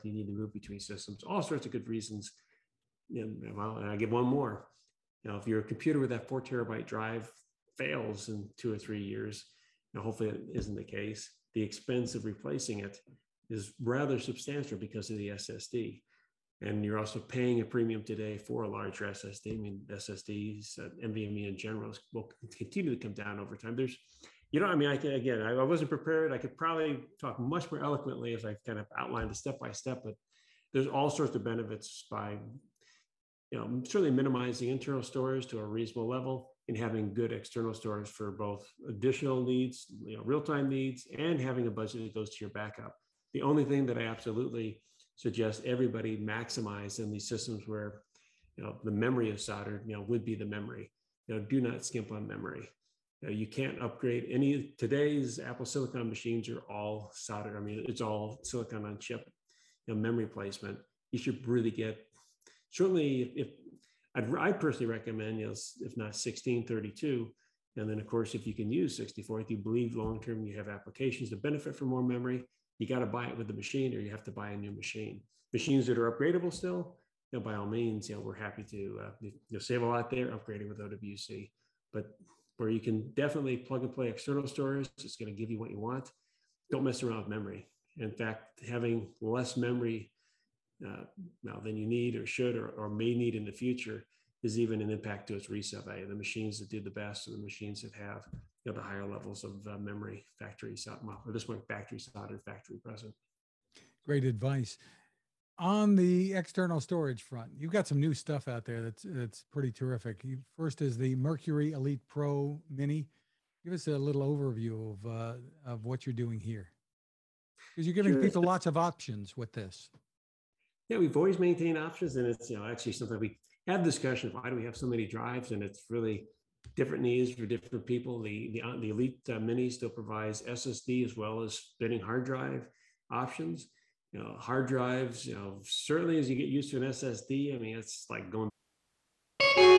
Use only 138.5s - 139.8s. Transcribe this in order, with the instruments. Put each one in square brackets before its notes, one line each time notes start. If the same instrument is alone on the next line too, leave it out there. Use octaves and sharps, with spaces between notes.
[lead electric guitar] C#5
[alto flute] F#4 [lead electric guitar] G#4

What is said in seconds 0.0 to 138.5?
you need to move between systems. All sorts of good reasons. And, well, and I give one more. You know, if your computer with that four terabyte drive fails in two or three years, you know, hopefully it isn't the case. The expense of replacing it is rather substantial because of the SSD. And you're also paying a premium today for a larger SSD. I mean, SSDs, uh, NVMe in general, will continue to come down over time. There's, you know, I mean, I can, again, I, I wasn't prepared. I could probably talk much more eloquently if I kind of outlined the step by step, but there's all sorts of benefits by, you know, certainly minimizing internal storage to a reasonable level and having good external storage for both additional needs, you know, real-time needs, and having a budget that goes to your backup. The only thing that I absolutely suggest everybody maximize in these systems where you know the memory is soldered, you know, would be the memory. You know, do not skimp on memory. You, know, you can't upgrade any today's Apple Silicon machines are all soldered. I mean, it's all silicon on chip, you know, memory placement. You should really get certainly if, if I'd, I'd personally recommend, you know, if not 1632, and then of course, if you can use 64, if you believe long-term you have applications that benefit from more memory, you got to buy it with the machine or you have to buy a new machine. Machines that are upgradable still, you know, by all means, you know, we're happy to uh, you know, save a lot there upgrading with OWC. But where you can definitely plug and play external storage, it's going to give you what you want. Don't mess around with memory. In fact, having less memory uh, now than you need or should or, or may need in the future is even an impact to its resale value. The machines that do the best are the machines that have you know, the higher levels of uh, memory factory or this one factory soldered, factory present. Great advice. On the external storage front, you've got some new stuff out there that's that's pretty terrific. First is the Mercury Elite Pro Mini. Give us a little overview of uh, of what you're doing here, because you're giving sure. people lots of options with this. Yeah, we've always maintained options, and it's you know actually something we have discussion. Why do we have so many drives? And it's really different needs for different people. The the, uh, the Elite uh, Mini still provides SSD as well as spinning hard drive options. You know, hard drives. You know, certainly as you get used to an SSD, I mean, it's like going